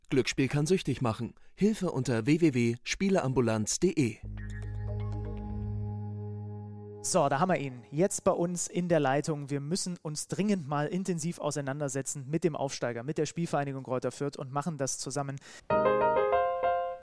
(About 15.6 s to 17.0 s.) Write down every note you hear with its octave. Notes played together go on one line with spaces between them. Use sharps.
C3 G#3 D#4 A#4 D#5
G#4 C5
A#4 D#5
G#4 C5
C5 F5
C5 F5